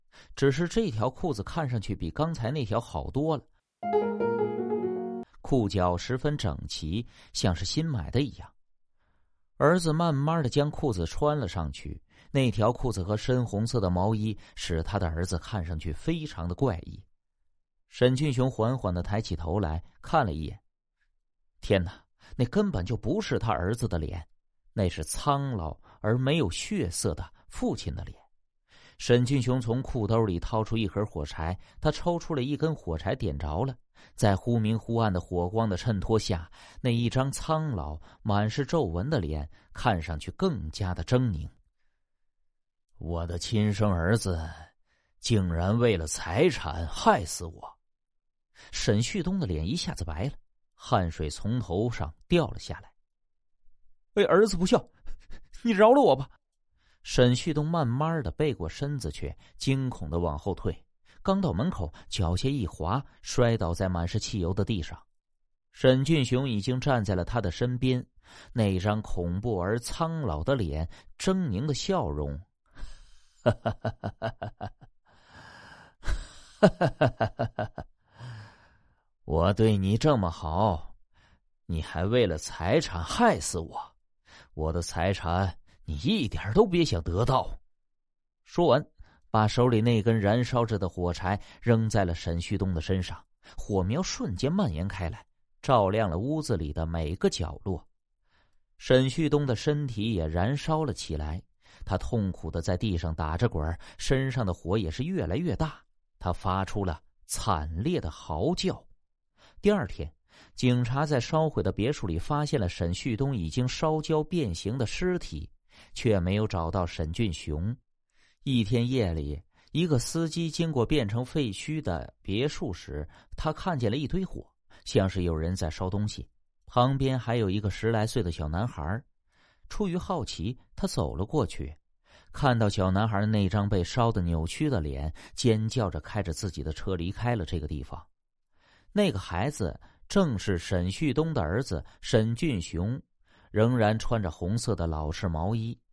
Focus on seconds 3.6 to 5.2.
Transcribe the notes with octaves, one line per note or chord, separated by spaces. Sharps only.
G#3 F5
G#4
G#3 A#4
A#2 A#4
A#2 G#4
A#3 F#4
G#4
F#3
F#4
A#3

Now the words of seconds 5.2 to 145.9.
裤脚十分整齐，像是新买的一样。儿子慢慢的将裤子穿了上去，那条裤子和深红色的毛衣使他的儿子看上去非常的怪异。沈俊雄缓缓的抬起头来看了一眼，天哪，那根本就不是他儿子的脸，那是苍老而没有血色的父亲的脸。沈俊雄从裤兜里掏出一盒火柴，他抽出了一根火柴，点着了。在忽明忽暗的火光的衬托下，那一张苍老、满是皱纹的脸看上去更加的狰狞。我的亲生儿子，竟然为了财产害死我！沈旭东的脸一下子白了，汗水从头上掉了下来。为儿子不孝，你饶了我吧！沈旭东慢慢的背过身子去，惊恐的往后退。刚到门口，脚下一滑，摔倒在满是汽油的地上。沈俊雄已经站在了他的身边，那张恐怖而苍老的脸，狰狞的笑容，哈哈哈哈哈哈！哈哈哈哈哈哈！我对你这么好，你还为了财产害死我？我的财产你一点都别想得到！说完。把手里那根燃烧着的火柴扔在了沈旭东的身上，火苗瞬间蔓延开来，照亮了屋子里的每个角落。沈旭东的身体也燃烧了起来，他痛苦的在地上打着滚身上的火也是越来越大。他发出了惨烈的嚎叫。第二天，警察在烧毁的别墅里发现了沈旭东已经烧焦变形的尸体，却没有找到沈俊雄。一天夜里，一个司机经过变成废墟的别墅时，他看见了一堆火，像是有人在烧东西。旁边还有一个十来岁的小男孩。出于好奇，他走了过去，看到小男孩那张被烧得扭曲的脸，尖叫着开着自己的车离开了这个地方。那个孩子正是沈旭东的儿子沈俊雄，仍然穿着红色的老式毛衣。